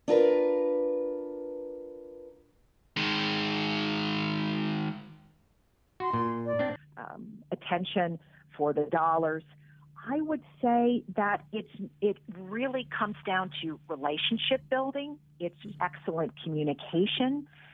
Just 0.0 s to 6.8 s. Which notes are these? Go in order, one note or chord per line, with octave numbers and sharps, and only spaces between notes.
D4 F4 A#4 B4
D#3 G#3
F#4 C6
A#2
D5
C4 D4